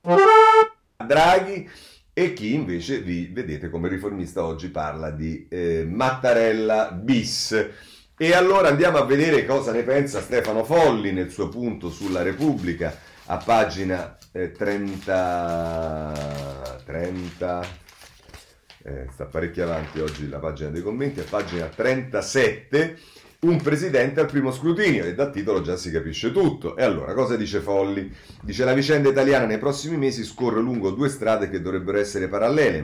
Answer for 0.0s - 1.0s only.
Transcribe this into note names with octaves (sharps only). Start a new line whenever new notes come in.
F3
G4
A4